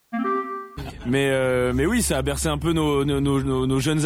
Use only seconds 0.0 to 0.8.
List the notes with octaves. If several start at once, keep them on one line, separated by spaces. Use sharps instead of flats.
A#3
C4
G4